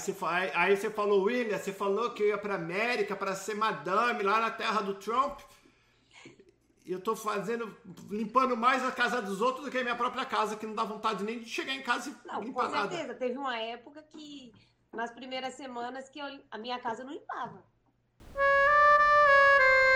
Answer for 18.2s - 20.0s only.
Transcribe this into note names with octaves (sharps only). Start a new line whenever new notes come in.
C#5
D5
D5
C#5
C5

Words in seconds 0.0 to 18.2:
você, aí você falou, William, você falou que eu ia pra América para ser madame lá na terra do Trump. E eu tô fazendo, limpando mais a casa dos outros do que a minha própria casa, que não dá vontade nem de chegar em casa e não, limpar nada. Com certeza. Nada. Teve uma época que, nas primeiras semanas, que eu, a minha casa não limpava.